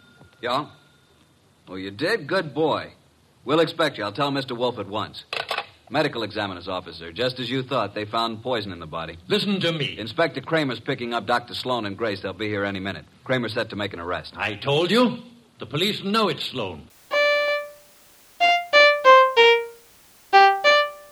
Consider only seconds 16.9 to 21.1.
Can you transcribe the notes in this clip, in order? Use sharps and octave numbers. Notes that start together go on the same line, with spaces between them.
D5
F5
D5
C5
A#4
G4
D5